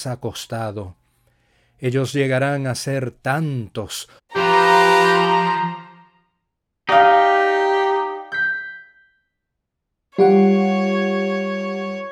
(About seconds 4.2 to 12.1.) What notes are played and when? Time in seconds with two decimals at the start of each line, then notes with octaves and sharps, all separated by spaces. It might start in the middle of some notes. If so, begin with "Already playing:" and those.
4.36 F3 F4 G4 B4 A#5
6.89 D#4 G4 D5 F5
8.32 G6 B6
10.18 G3 F4 G4 C#5 F#5